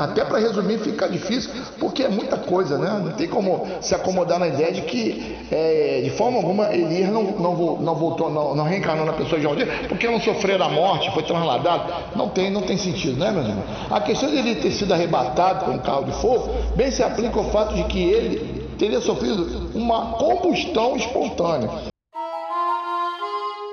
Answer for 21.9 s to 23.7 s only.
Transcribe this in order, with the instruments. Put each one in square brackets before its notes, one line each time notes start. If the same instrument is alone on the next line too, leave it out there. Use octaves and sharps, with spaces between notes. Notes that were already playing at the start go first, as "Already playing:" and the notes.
[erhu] E4 [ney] A#5
[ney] G#5
[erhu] F4 [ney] C6
[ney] A#5
[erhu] F4 [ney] C6
[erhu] G#4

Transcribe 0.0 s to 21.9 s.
até para resumir fica difícil, porque é muita coisa, né? não tem como se acomodar na ideia de que é, de forma alguma Elias não, não, não voltou, não, não, reencarnou na pessoa de dia, porque não sofreu a morte, foi trasladado, não tem, não tem sentido, né, meu irmão? A questão de ele ter sido arrebatado por um carro de fogo, bem se aplica ao fato de que ele teria sofrido uma combustão espontânea